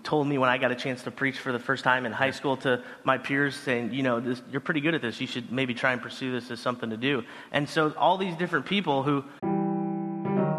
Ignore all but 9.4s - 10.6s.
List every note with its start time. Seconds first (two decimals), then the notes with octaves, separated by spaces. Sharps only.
9.42 E3 G3
10.25 G3
10.36 D#3 F#3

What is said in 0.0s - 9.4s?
told me when I got a chance to preach for the first time in high school to my peers, saying, You know, this, you're pretty good at this. You should maybe try and pursue this as something to do. And so, all these different people who